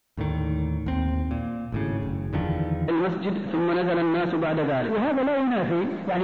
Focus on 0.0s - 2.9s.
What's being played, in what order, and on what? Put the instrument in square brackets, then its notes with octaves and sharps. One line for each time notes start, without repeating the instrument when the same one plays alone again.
[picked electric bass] D#2 A2 D3 D#3
D#2 C4
A#2
G#1 A2 C#3
F#1
E2 D3 D#3 F3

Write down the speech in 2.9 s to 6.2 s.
المسجد ثم نزل الناس بعد ذلك. وهذا لا ينافي يعني